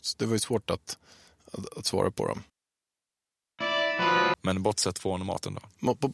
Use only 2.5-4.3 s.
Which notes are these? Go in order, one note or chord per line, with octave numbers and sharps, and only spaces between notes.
E4 D5
F3 F#3 B4